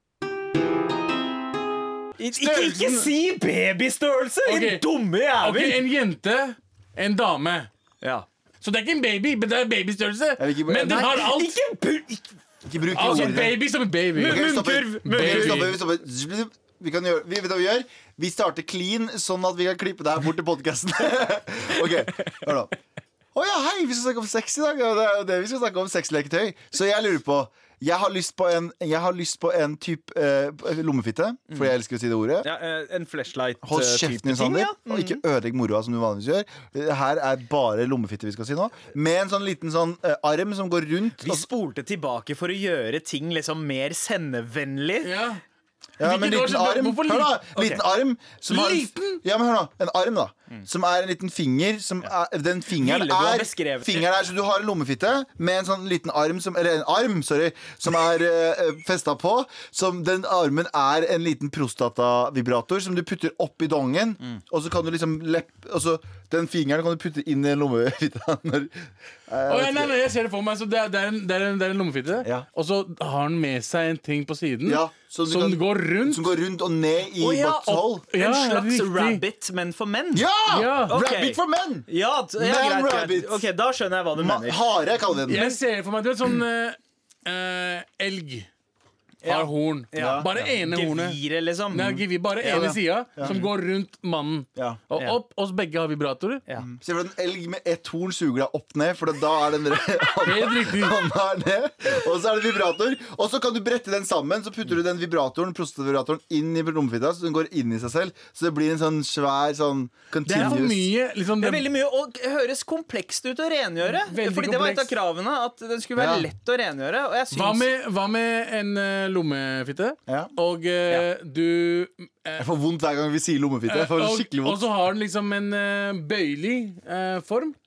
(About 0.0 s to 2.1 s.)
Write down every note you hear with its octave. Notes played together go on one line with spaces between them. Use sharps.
G4
E3 F3 G4 G#4
D#5 G#5 A#5
C4 E5 B5
G#4